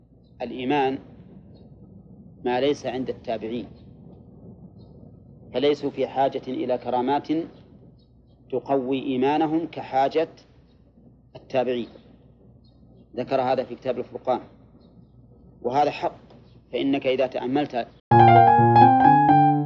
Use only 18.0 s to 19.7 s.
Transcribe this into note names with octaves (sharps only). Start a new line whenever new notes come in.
A#2 G#5
G5
F5
A#3 G5
G#5
A#2
G#5
C4 G5
G5
D3 G#5
D3 G5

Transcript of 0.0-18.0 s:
الإيمان ما ليس عند التابعين فليسوا في حاجة إلى كرامات تقوي إيمانهم كحاجة التابعين. ذكر هذا في كتاب الفرقان. وهذا حق فإنك إذا تأملت